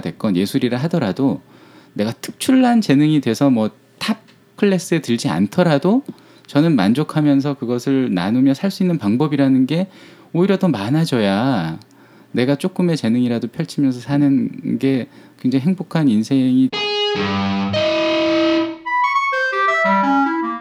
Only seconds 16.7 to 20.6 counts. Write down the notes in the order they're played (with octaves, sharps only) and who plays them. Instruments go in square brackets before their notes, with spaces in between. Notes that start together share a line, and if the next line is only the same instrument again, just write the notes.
[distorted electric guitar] G#4
G2
E4 D#5
[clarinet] B5
C#6
C#6
C5
G4
E5
G3
C#4
E4
A#3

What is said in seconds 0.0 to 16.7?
됐건 예술이라 하더라도 내가 특출난 재능이 돼서 뭐 top class에 들지 않더라도 저는 만족하면서 그것을 나누며 살수 있는 방법이라는 게 오히려 더 많아져야 내가 조금의 재능이라도 펼치면서 사는 게 굉장히 행복한 인생이